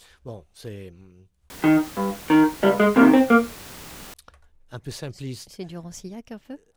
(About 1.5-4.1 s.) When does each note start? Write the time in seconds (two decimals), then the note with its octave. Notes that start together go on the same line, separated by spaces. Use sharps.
1.64 D#3
1.97 G2
2.30 D#3
2.63 C#2 G3
2.80 G#3
2.96 C3 A#3
3.01 D#3
3.14 C4
3.30 A#3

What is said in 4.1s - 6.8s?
un peu simpliste. C'est du Rancillac un peu